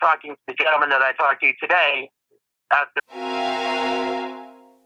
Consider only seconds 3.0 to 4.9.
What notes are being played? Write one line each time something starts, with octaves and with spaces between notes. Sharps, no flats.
C4 F#4 A#4 E5 F5 G#5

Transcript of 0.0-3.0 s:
talking to the gentleman that I talked to today after